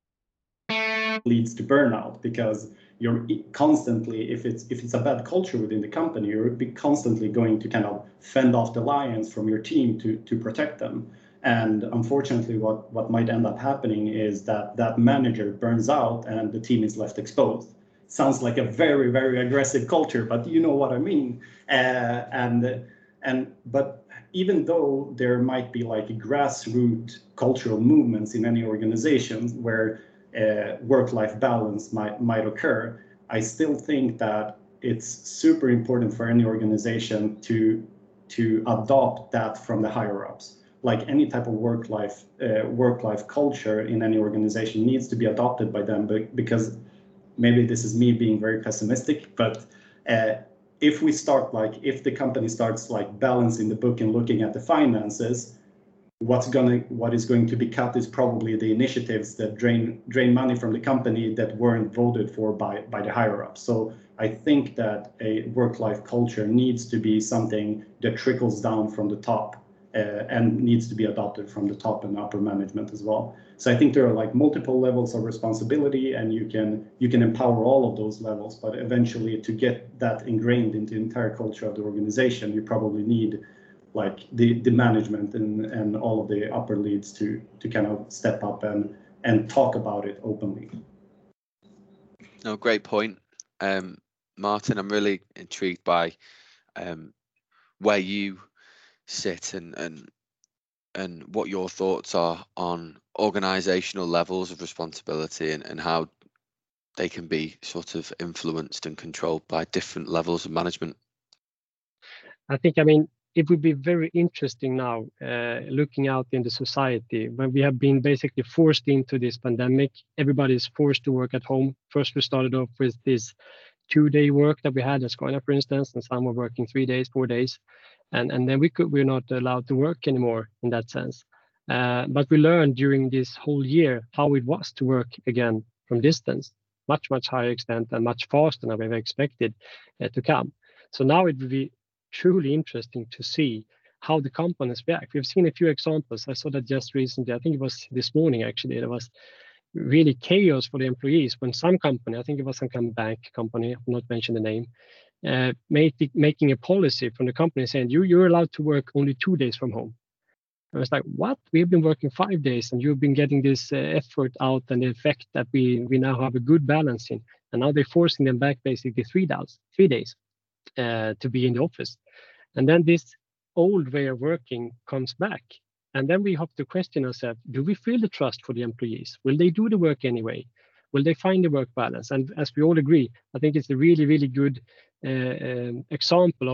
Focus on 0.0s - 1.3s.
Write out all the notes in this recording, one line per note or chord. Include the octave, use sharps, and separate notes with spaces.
A3